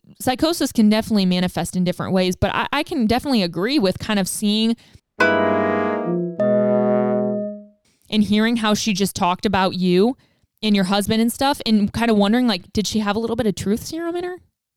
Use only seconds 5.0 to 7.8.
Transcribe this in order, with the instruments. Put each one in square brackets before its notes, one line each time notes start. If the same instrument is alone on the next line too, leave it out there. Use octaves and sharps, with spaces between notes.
[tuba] G2 [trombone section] G#3 A#3 D#4 [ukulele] E4 B4 B5
[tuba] F3
[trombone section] B2 [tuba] G#3 [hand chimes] D#5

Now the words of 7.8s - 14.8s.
and hearing how she just talked about you and your husband and stuff and kind of wondering like, did she have a little bit of truth serum in her?